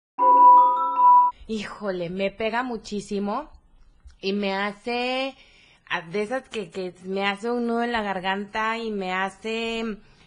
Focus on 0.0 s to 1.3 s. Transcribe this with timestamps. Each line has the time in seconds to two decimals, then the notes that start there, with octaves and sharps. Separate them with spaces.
0.18 C#4 E4 G4 C5 B5
0.37 B5
0.57 D#6
0.76 E6
0.96 B5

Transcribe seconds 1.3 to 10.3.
híjole, me pega muchísimo y me hace de esas que, que me hace un nudo en la garganta y me hace